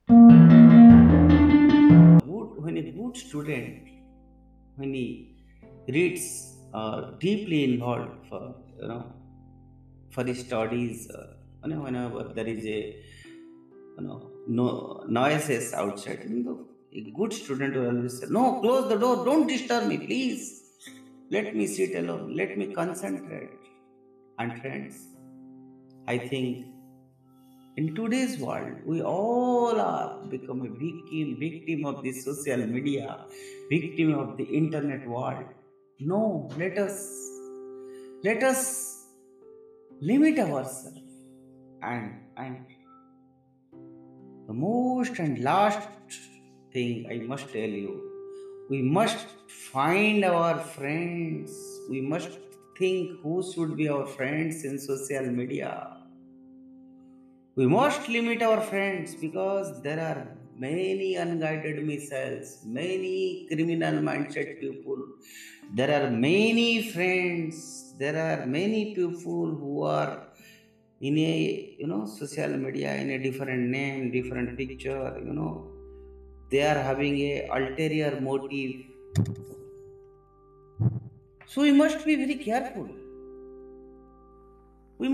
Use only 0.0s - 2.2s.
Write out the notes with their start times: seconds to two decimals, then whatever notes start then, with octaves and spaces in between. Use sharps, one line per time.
0.09 A#3
0.29 E3
0.50 A#3
0.69 A#3
0.89 E2
1.09 D4
1.29 D4
1.49 D4
1.69 D4
1.89 E3